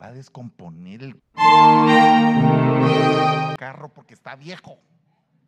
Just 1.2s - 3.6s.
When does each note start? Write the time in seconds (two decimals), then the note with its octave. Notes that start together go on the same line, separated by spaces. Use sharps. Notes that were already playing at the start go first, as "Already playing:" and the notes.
1.39 D#3 A#3 A5 C6
1.87 G5 A#5
2.35 C3 D#3 A3
2.83 D#5 G5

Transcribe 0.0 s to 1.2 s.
va a descomponer el